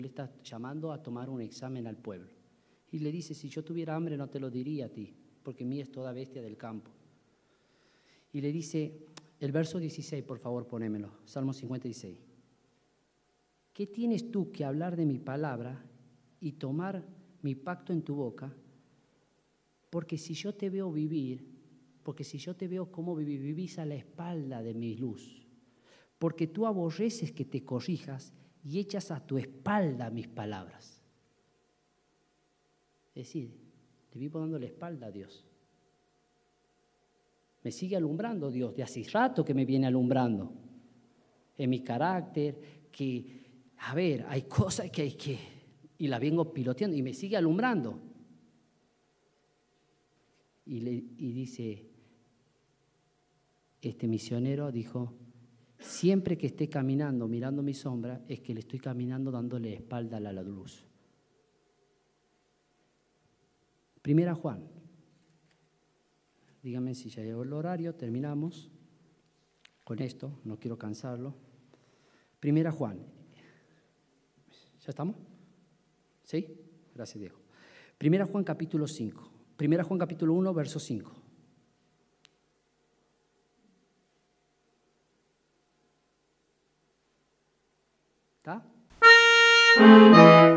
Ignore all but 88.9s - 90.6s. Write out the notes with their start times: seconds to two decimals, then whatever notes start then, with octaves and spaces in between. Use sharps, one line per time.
89.03 A#4
89.77 A3 C4 G#4
90.13 E3 D#5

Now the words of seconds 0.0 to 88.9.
le está llamando a tomar un examen al pueblo. Y le dice, si yo tuviera hambre no te lo diría a ti, porque mí es toda bestia del campo. Y le dice, el verso 16, por favor, ponémelo, Salmo 56. ¿Qué tienes tú que hablar de mi palabra y tomar mi pacto en tu boca? Porque si yo te veo vivir, porque si yo te veo cómo vivís a la espalda de mi luz. Porque tú aborreces que te corrijas y echas a tu espalda mis palabras. Es decir, te vivo dando la espalda a Dios. Me sigue alumbrando Dios, de hace rato que me viene alumbrando. En mi carácter, que, a ver, hay cosas que hay que, y la vengo piloteando y me sigue alumbrando y, le, y dice, este misionero dijo, siempre que esté caminando mirando mi sombra, es que le estoy caminando dándole espalda a la luz. Primera Juan. Dígame si ya llegó el horario, terminamos con esto, no quiero cansarlo. Primera Juan. ¿Ya estamos? ¿Sí? Gracias, Diego. Primera Juan capítulo 5. Primera Juan capítulo 1, verso 5. ¿Está?